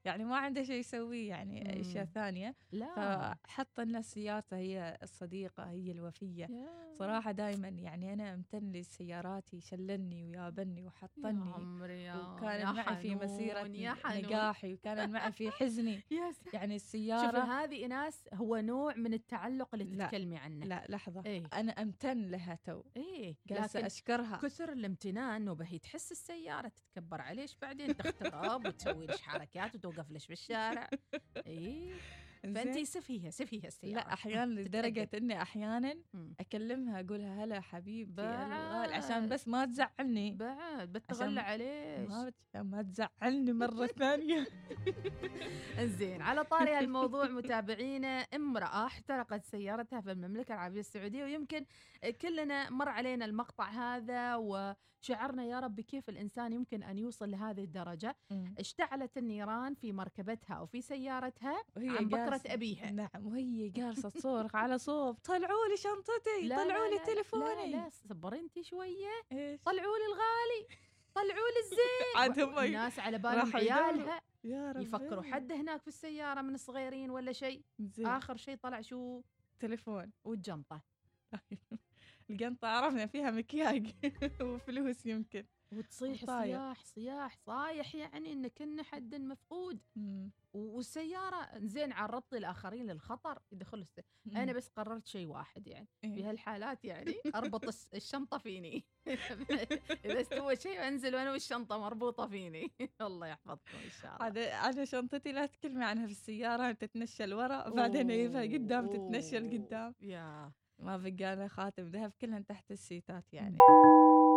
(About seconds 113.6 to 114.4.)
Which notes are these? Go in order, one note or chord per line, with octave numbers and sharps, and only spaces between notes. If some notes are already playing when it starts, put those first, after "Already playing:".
Already playing: B4 G5 B5
D#4
D#4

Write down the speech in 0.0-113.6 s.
يعني ما عنده شيء يسويه يعني أشياء. ثانية. لا. فحط سيارته هي الصديقة هي الوفية. يا- صراحة دائما يعني أنا أمتن لسياراتي شلني ويابني يا وحطني عمري يا وكان يا معي في مسيرة يا. نجاحي وكان معي في حزني. يعني شوفي السيارة هذه ايناس هو نوع من التعلق اللي تتكلمي عنه. لا لحظة. إيه. أنا أمتن لها تو. إيه جالسة لكن أشكرها. كثر الامتنان إنه بهي تحس السيارة تتكبر عليش بعدين تخترب وتسوي لش حركات وتوقف لش بالشارع؟ إيه. فانت؟ سفيها سفيها السيارة لا تتأدب. إني أحيانا مم. أكلمها أقولها هلا حبيبتي بعد. عشان بس ما تزعلني بعد بتغلى عليش ما تزعلني مرة ثانية زين على طاري هالموضوع متابعينا امرأة احترقت سيارتها في المملكة العربية السعودية ويمكن كلنا مر علينا المقطع هذا وشعرنا يا رب كيف الإنسان يمكن أن يوصل لهذه الدرجة اشتعلت النيران في مركبتها أو في سيارتها وهي عن جالسة- أبيها. نعم وهي جالسة تصورخ على صوب. طلعوا لي شنطتي طلعوا لي تليفوني لا لا صبري أنت شوية. طلعوا لي الغالي طلعوا لي الزين. عاد هم الناس على بالهم. عيالها. يا رب يفكروا حد هناك في السيارة من الصغيرين ولا شيء. آخر شيء طلع شو؟ تليفون. والجنطة. القنطة عرفنا فيها مكياج وفلوس يمكن. وتصيح. صياح صياح صايح يعني إن كنا حد مفقود مم. والسيارة زين عرضت الآخرين للخطر يدخل الس... أنا بس قررت شيء واحد يعني في إيه. هالحالات يعني أربط الشنطة فيني إذا استوى شيء أنزل وأنا والشنطة مربوطة فيني الله يحفظكم إن شاء الله عاد أنا شنطتي لا تكلمي عنها في السيارة تتنشل ورا بعدين اجيبها قدام تتنشل. قدام يا ما بقى لها خاتم ذهب كلهن تحت السيتات يعني.